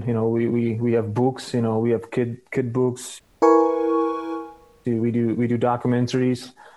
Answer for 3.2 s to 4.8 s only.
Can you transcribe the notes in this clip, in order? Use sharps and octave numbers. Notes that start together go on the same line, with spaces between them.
E4 A#4 B4 G#5 C#6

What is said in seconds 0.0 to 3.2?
You know, we we we have books. You know, we have kid kid books.